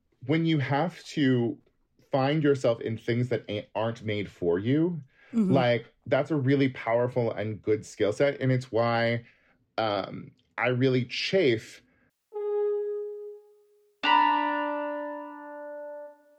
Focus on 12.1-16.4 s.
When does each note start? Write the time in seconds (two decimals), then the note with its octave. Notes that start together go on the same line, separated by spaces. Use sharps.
12.33 G#4
14.03 D4 A#5 B5